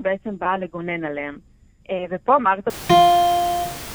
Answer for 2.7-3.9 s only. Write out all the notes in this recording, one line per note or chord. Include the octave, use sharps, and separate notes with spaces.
F4